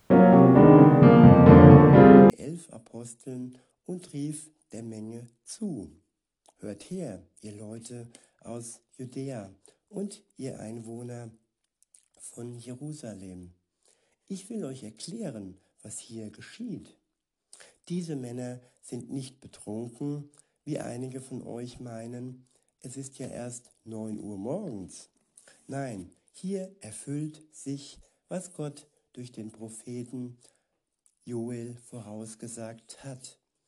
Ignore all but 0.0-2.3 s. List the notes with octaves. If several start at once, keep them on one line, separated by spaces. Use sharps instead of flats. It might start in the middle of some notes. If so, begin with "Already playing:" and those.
F#3 A#3 C#4 F4
C3
D#3 G#3 B3 D4
C#3
F3 A#3
F2
D3 F3 A#3 C#4
D3
G3 C4 F4 G#4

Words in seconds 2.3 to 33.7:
elf Aposteln und rief der Menge zu. Hört her, ihr Leute aus Judäa und ihr Einwohner von Jerusalem. Ich will euch erklären, was hier geschieht. Diese Männer sind nicht betrunken, wie einige von euch meinen. Es ist ja erst neun Uhr morgens. Nein, hier erfüllt sich, was Gott durch den Propheten Joel vorausgesagt hat.